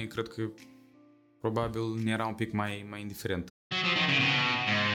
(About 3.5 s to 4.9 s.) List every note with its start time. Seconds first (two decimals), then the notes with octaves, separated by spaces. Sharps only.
3.72 F#3
3.84 F3
3.96 D#3
4.08 C#3
4.20 B2
4.67 G#2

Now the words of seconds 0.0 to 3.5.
cred că probabil ne era un pic mai, mai indiferent.